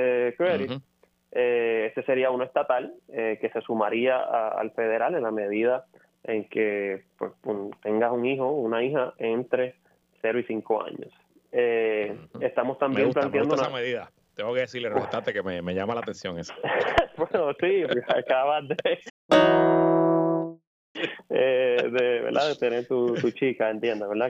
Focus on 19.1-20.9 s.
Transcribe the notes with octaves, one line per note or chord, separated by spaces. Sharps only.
E3 F#3 D#4